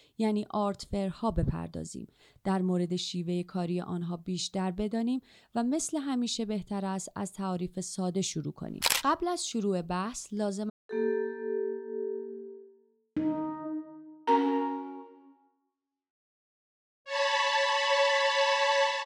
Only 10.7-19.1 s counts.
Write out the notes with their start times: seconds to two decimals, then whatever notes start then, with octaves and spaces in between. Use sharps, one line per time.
10.89 A#3 G4 A4
13.17 D#4
14.27 C#4 F#4 A#4 A#5
17.05 C#5 A5 B5